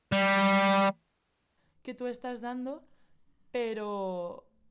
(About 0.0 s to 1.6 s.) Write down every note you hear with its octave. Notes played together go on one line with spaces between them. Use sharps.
G3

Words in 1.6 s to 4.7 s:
que tú estás dando, pero,